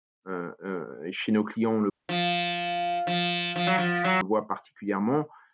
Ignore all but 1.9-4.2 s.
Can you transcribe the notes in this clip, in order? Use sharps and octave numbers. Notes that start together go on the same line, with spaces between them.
F3
F3
F3
F#3
F3
F#3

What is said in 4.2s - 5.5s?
voit particulièrement,